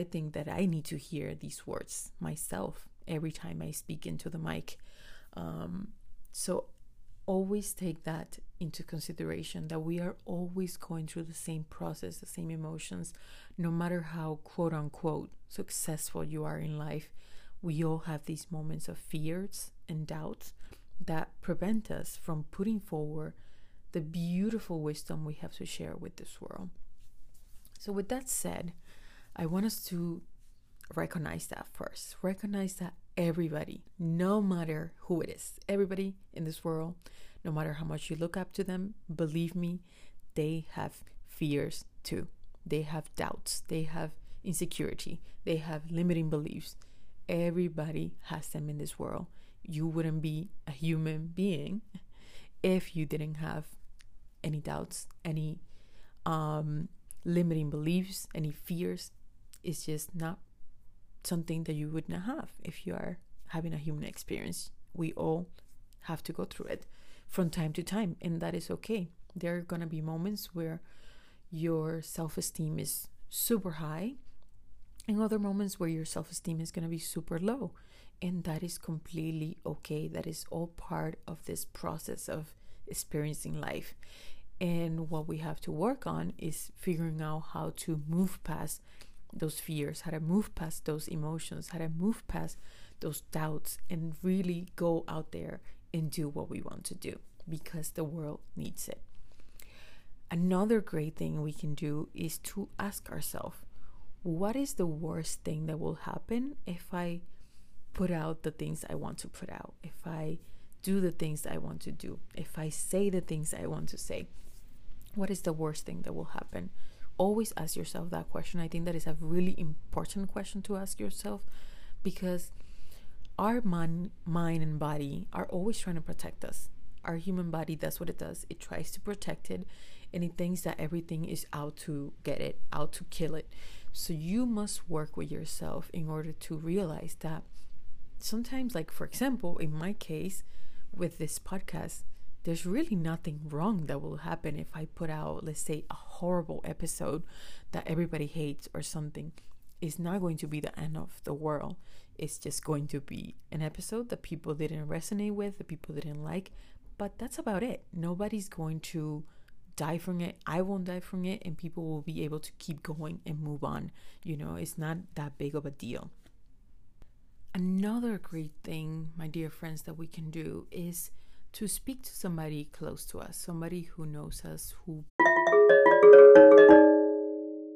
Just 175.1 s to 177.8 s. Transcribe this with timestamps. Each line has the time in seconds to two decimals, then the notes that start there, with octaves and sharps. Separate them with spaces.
175.20 F4
175.26 E5
175.36 F4
175.47 E5
175.52 G#4
175.69 C#5 D#5
175.86 F4
175.91 D5
176.03 G#4
176.13 C#5
176.18 G#4
176.35 D#4 C#5
176.52 G#4
176.58 D#5
176.69 D#4 D5